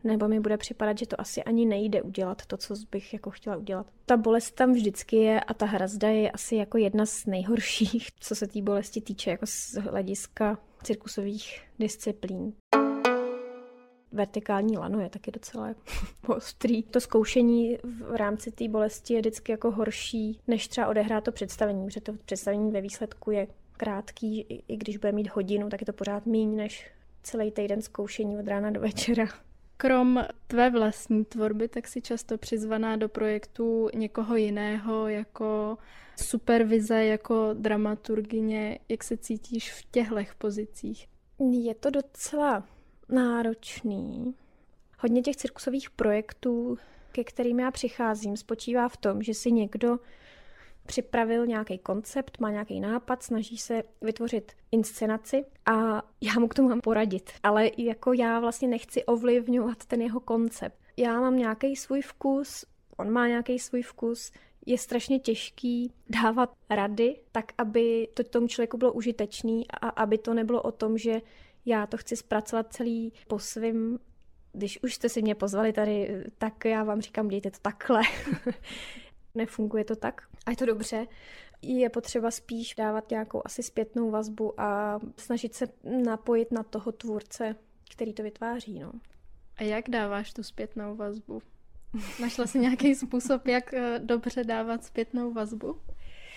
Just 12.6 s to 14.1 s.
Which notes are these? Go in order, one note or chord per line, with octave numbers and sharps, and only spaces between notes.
A3 C#4
B3